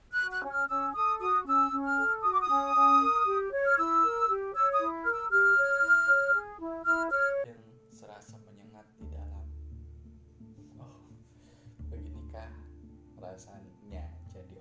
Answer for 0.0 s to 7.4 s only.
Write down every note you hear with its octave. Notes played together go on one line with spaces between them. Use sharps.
F#6
F#4
F#6
C#4
F6
C#4 E6
A4 D#6
F#4 D#6
C#4 E6
C#4
F6
A4
F#4 D#6
D6
D#6
C#4
C#4
A#4
G4
C#5
F6
E4 E6
A#4
G4
C#5 E6
D#6
E4
A#4 F6
E6
G4 F6
C#5
E4
C#5
G#4
E4
E4 F6
C#5 F6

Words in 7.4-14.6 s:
yang serasa menyengat di dalam. Oh beginikah rasanya jadi